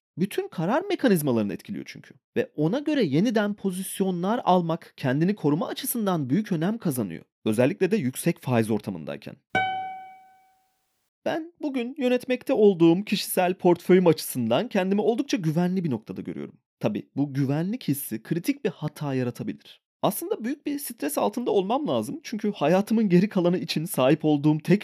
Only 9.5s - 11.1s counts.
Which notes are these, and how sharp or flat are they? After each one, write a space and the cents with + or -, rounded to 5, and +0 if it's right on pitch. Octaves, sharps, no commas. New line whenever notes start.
F#5 +40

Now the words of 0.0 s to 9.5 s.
Bütün karar mekanizmalarını etkiliyor çünkü. Ve ona göre yeniden pozisyonlar almak kendini koruma açısından büyük önem kazanıyor. Özellikle de yüksek faiz ortamındayken.